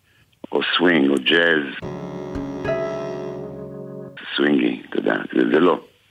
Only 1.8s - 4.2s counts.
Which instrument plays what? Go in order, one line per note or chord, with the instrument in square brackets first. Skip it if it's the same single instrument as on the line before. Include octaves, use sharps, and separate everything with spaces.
[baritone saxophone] D2 [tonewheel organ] C#3 F#3 G#3 [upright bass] F3
[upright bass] C#4
[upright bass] D#3 [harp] G#4 E5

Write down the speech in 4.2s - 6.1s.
סווינגי, אתה יודע, זה, זה לא.